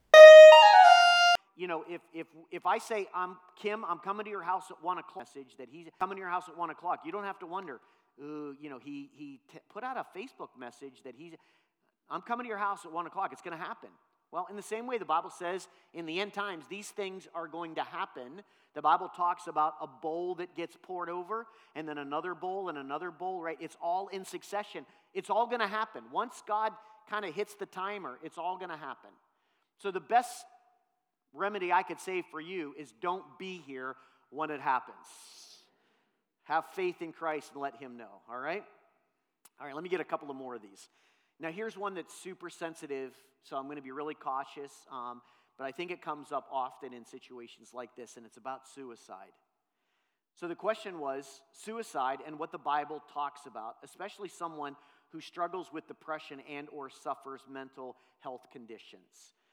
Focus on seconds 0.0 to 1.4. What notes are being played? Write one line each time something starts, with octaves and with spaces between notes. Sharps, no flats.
D#5
A#5
G#5
F#5
F5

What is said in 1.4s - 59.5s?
you know, if if if I say I'm Kim, I'm coming to your house at one o'clock. Message that he's coming to your house at one o'clock. You don't have to wonder. Uh, you know, he he t- put out a Facebook message that he's. I'm coming to your house at one o'clock. It's going to happen. Well, in the same way, the Bible says in the end times, these things are going to happen. The Bible talks about a bowl that gets poured over, and then another bowl and another bowl, right? It's all in succession. It's all going to happen. Once God kind of hits the timer, it's all going to happen. So, the best remedy I could say for you is don't be here when it happens. Have faith in Christ and let Him know, all right? All right, let me get a couple of more of these. Now, here's one that's super sensitive, so I'm going to be really cautious. Um, but I think it comes up often in situations like this, and it's about suicide. So the question was suicide and what the Bible talks about, especially someone who struggles with depression and or suffers mental health conditions.